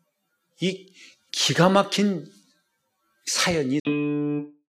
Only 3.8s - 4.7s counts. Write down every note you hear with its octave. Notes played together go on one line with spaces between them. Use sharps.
D3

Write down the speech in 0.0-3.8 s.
이 기가 막힌 사연이